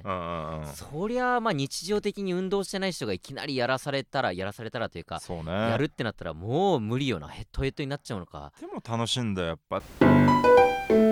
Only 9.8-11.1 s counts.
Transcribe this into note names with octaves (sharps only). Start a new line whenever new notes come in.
G1
B5
B4
G5
A3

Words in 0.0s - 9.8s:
う、んうんうんそりゃあまあ日常的に運動してない人がいきなりやらされたらやらされたらというかそうやねるってなったらもう無理よな。ヘッドヘッドになっちゃうのか。でも楽しいんだよやっぱ。